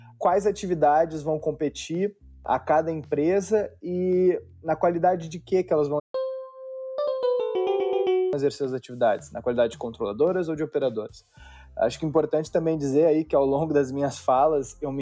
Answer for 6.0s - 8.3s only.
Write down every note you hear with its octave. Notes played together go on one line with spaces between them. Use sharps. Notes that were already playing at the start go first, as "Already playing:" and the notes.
C5
D5
C5
B4
A4
F#4
G4
F#4
G4
F#4